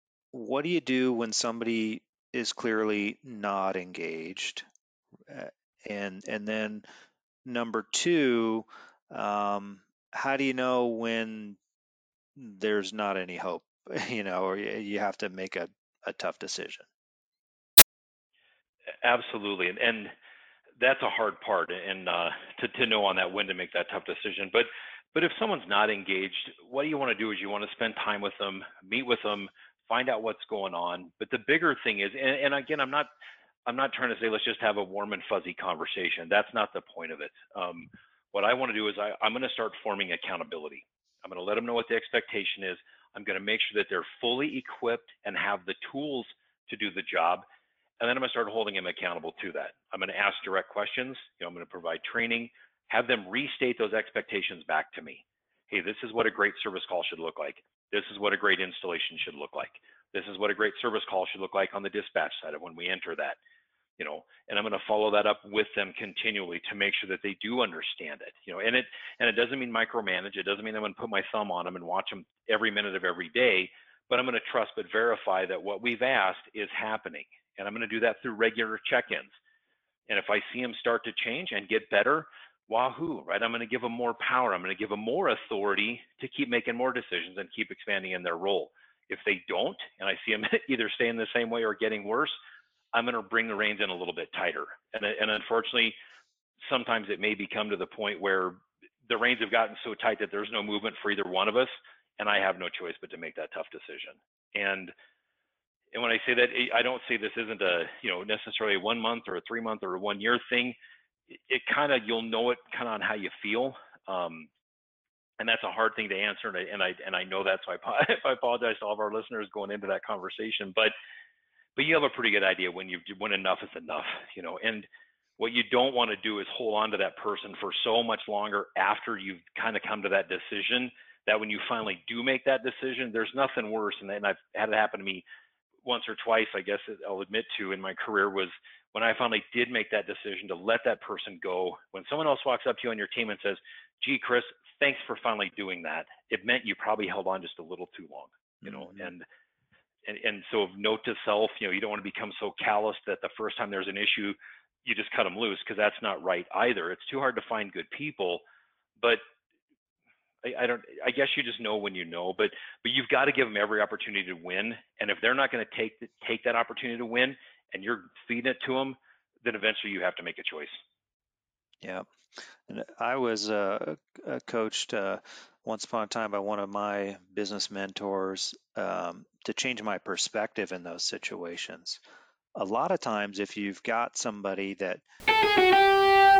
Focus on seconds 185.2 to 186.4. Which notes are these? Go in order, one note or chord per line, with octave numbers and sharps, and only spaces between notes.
A4
G#4
F#4
G4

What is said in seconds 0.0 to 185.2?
what do you do when somebody is clearly not engaged? Uh, and and then Number two, um, how do you know when there's not any hope, you know, or you have to make a, a tough decision? Absolutely. And, and that's a hard part and uh, to, to know on that when to make that tough decision. But but if someone's not engaged, what you want to do is you want to spend time with them, meet with them, find out what's going on. But the bigger thing is, and, and again, I'm not I'm not trying to say let's just have a warm and fuzzy conversation. That's not the point of it. Um, what I want to do is I, I'm going to start forming accountability. I'm going to let them know what the expectation is. I'm going to make sure that they're fully equipped and have the tools to do the job. And then I'm going to start holding them accountable to that. I'm going to ask direct questions. You know, I'm going to provide training, have them restate those expectations back to me. Hey, this is what a great service call should look like. This is what a great installation should look like. This is what a great service call should look like on the dispatch side of when we enter that you know, and I'm going to follow that up with them continually to make sure that they do understand it, you know, and it, and it doesn't mean micromanage. It doesn't mean I'm going to put my thumb on them and watch them every minute of every day, but I'm going to trust but verify that what we've asked is happening. And I'm going to do that through regular check-ins. And if I see them start to change and get better, wahoo, right? I'm going to give them more power. I'm going to give them more authority to keep making more decisions and keep expanding in their role. If they don't, and I see them either staying the same way or getting worse, I'm going to bring the reins in a little bit tighter. And, and unfortunately, sometimes it may become to the point where the reins have gotten so tight that there's no movement for either one of us, and I have no choice but to make that tough decision. And and when I say that, I don't say this isn't a you know necessarily a one month or a three month or a one year thing. It, it kind of you'll know it kind of on how you feel. Um, and that's a hard thing to answer, and I and I, and I know that, so I, I apologize to all of our listeners going into that conversation. But but you have a pretty good idea when you when enough is enough, you know. And what you don't want to do is hold on to that person for so much longer after you've kind of come to that decision that when you finally do make that decision, there's nothing worse. And, and I've had it happen to me once or twice, I guess I'll admit to in my career was when I finally did make that decision to let that person go. When someone else walks up to you on your team and says, "Gee, Chris, thanks for finally doing that," it meant you probably held on just a little too long, you know. Mm-hmm. And and, and so note to self, you know, you don't want to become so callous that the first time there's an issue, you just cut them loose because that's not right either. It's too hard to find good people, but I, I don't. I guess you just know when you know, but but you've got to give them every opportunity to win. And if they're not going to take take that opportunity to win, and you're feeding it to them, then eventually you have to make a choice. Yeah, and I was uh, coached uh, once upon a time by one of my business mentors um, to change my perspective in those situations. A lot of times, if you've got somebody that